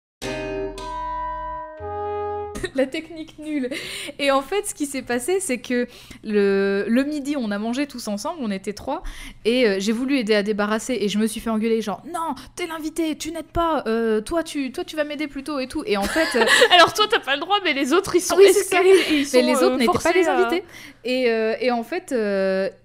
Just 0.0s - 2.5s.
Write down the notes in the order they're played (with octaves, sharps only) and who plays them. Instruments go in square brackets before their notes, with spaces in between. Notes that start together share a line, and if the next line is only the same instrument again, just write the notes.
[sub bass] F1 [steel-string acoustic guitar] G2 C3 D#4
[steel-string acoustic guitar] D#4 [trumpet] B5
[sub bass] F2 [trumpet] G#4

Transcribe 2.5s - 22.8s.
la technique nulle. Et en fait, ce qui s'est passé, c'est que le, le midi, on a mangé tous ensemble, on était trois, et euh, j'ai voulu aider à débarrasser, et je me suis fait engueuler, genre, non, t'es l'invité, tu n'aides pas, euh, toi, tu, toi, tu vas m'aider plus tôt et tout. Et en fait, euh, Alors toi, t'as pas le droit, mais les autres, ils sont Ah oui, escalés ils mais sont les euh, autres n'étaient pas les à- invités. Et, euh, et en fait, euh,